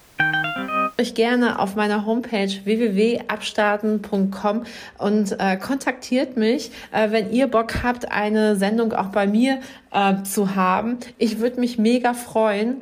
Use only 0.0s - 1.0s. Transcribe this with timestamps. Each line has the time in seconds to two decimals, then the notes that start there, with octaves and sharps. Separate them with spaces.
0.20 D#3 G5
0.33 G5
0.44 F5
0.56 G3 C4
0.68 D#5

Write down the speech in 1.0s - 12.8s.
euch gerne auf meiner Homepage www.abstarten.com und äh, kontaktiert mich, äh, wenn ihr Bock habt, eine Sendung auch bei mir äh, zu haben. Ich würde mich mega freuen.